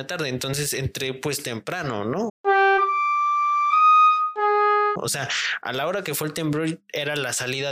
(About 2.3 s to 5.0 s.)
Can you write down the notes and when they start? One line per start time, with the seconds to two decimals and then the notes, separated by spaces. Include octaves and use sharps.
2.46 G4
2.79 D6
3.72 D#6
4.38 G#4